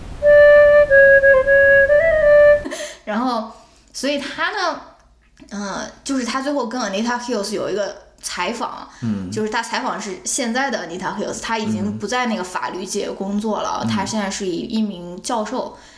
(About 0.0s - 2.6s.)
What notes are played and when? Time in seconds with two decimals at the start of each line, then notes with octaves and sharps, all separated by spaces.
0.22 D5
0.89 C#5
1.21 C#5
1.33 C5
1.44 C#5
1.87 D5
1.99 E5
2.10 D#5
2.21 D5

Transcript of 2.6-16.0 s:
然后，所以他呢，嗯，就是他最后跟 Anita Hills 有一个采访，嗯，就是他采访是现在的 Anita Hills，他已经不在那个法律界工作了，他现在是一一名教授，